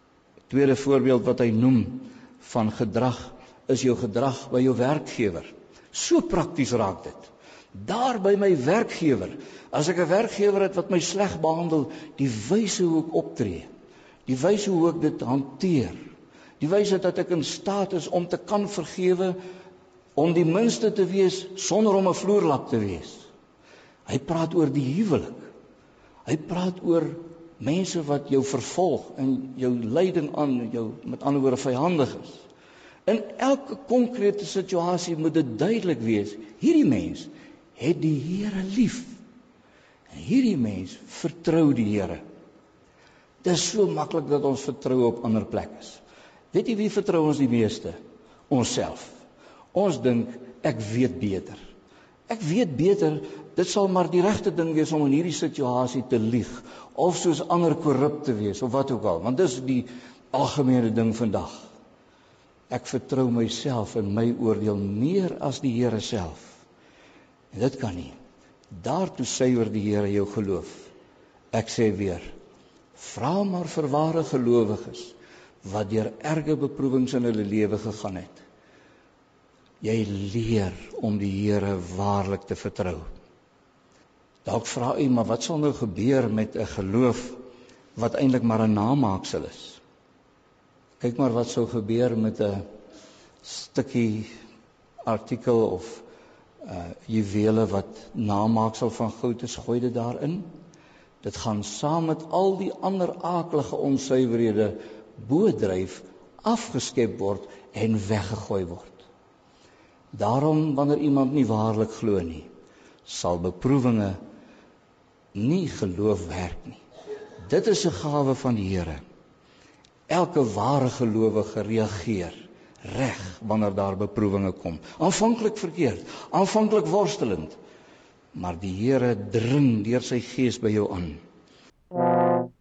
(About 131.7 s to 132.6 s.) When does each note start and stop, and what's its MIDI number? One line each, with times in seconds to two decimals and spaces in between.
131.94 132.40 47
131.94 132.40 53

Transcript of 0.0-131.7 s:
Tweede voorbeeld wat hy noem van gedrag is jou gedrag by jou werkgewer. So prakties raak dit. Daar by my werkgewer, as ek 'n werkgewer het wat my sleg behandel, die wyse hoe ek optree, die wyse hoe ek dit hanteer, die wyse dat ek in staat is om te kan vergewe, om die minste te wees sonder om 'n vloerlap te wees. Hy praat oor die huwelik. Hy praat oor mense wat jou vervolg en jou lyding aan jou met ander woorde vyandig is. In elke konkrete situasie moet dit duidelik wees, hierdie mens het die Here lief. En hierdie mens vertrou die Here. Dit is so maklik dat ons vertrou op ander plekke. Weet jy wie vertrou ons die meeste? Onsself. Ons dink ek weet beter. Ek weet beter, dit sal maar die regte ding wees om in hierdie situasie te lieg of soos ander korrup te wees of wat ook al, want dis die algemene ding vandag. Ek vertrou myself en my oordeel meer as die Here self. En dit kan nie. Daartoe suiwer die Here jou geloof. Ek sê weer, vra maar vir ware gelowiges wat deur erge beproewings in hulle lewe gegaan het. Jy leer om die Here waarlik te vertrou. Dalk vra u, maar wat sal nou gebeur met 'n geloof wat eintlik maar 'n namaaksel is? Kyk maar wat sou gebeur met 'n stukkie artikel of uh juwele wat namaaksel van goud is, gooi dit daarin. Dit gaan saam met al die ander aaklige onsuiverhede boedryf afgeskep word en weggegooi word. Daarom wanneer iemand nie waarlik glo nie, sal beproewinge nie geloof werk nie. Dit is 'n gawe van die Here. Elke ware gelowige reageer reg wanneer daar beproewinge kom. Aanvanklik verkeerd, aanvanklik worstelend, maar die Here dring deur sy gees by jou aan.